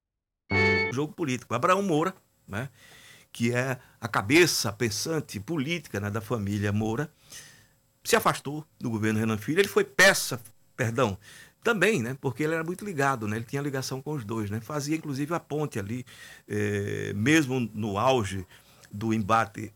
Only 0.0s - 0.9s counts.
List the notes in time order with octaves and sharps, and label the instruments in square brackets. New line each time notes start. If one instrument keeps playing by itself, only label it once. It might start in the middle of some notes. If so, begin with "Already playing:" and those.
[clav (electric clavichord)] G2 F#4 [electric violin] A4 C#7